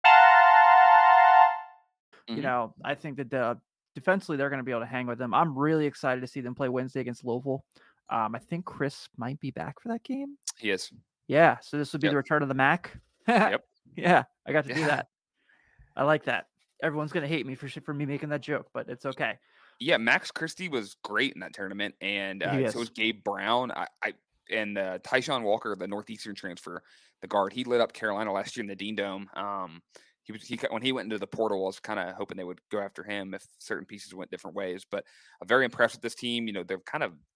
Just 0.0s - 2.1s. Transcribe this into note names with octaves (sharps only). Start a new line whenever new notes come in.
F5 F#5 A5 A#5 C6